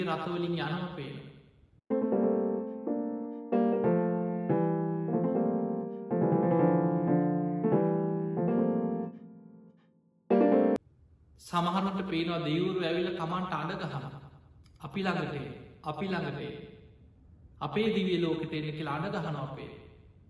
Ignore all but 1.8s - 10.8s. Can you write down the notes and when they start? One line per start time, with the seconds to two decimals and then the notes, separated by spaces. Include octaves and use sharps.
1.90 A3 C4
2.01 A3 C4
2.12 G3 A#3
2.22 A3 C4
2.87 A#3 D4
3.52 G3 A#3
3.72 A#3
3.84 F3 A3
4.49 E3 G3
5.08 A#3
5.13 F3 A3
5.24 A3 C4
5.35 G3 A#3
6.11 F3 A3
6.21 E3 G3
6.32 E3 G3
6.43 F3
6.51 E3
6.59 D3 F3
7.07 D3 F3
7.64 A3
7.72 E3 G3
8.36 F3 A3
8.48 G3 A#3
8.57 A3 C4
10.30 G3 A#3
10.40 A#3 D4
10.51 A3 C4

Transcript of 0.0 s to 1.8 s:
රථවලින් යනම පේන.